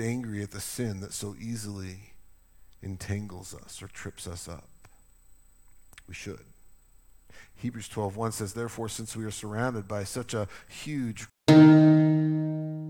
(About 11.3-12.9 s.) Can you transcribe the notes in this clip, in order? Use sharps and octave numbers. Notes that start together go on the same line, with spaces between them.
D#3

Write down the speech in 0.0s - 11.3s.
angry at the sin that so easily entangles us or trips us up? We should. Hebrews 12:1 says, "Therefore, since we are surrounded by such a huge